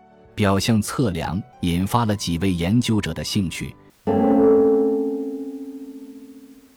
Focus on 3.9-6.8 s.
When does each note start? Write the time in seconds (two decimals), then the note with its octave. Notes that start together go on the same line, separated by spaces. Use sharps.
4.07 A3 A#3 C4 C#4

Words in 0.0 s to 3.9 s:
表象测量引发了几位研究者的兴趣，